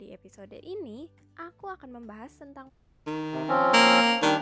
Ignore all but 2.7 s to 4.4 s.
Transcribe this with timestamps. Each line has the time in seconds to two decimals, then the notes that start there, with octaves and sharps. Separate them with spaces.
3.07 D#3
3.32 C3
3.49 F3 C4 C#4
3.74 A#3
4.22 D#3 G3 D4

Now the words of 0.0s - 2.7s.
di episode ini aku akan membahas tentang